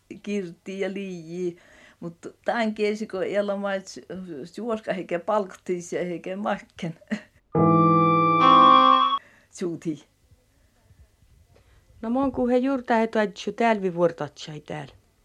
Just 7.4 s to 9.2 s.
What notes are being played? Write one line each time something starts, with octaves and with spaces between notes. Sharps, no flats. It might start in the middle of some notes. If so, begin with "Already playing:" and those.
G#2 E3 D6
C4 C#6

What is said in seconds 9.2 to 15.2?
suuti. No mon kun he juurta he toitsu täällä vuortatsai täällä.